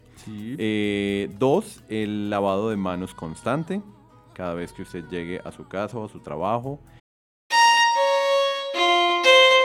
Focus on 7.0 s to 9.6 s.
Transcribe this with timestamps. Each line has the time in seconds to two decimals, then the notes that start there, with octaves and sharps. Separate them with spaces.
7.51 A#5
7.96 C#5
8.74 F4
9.24 C5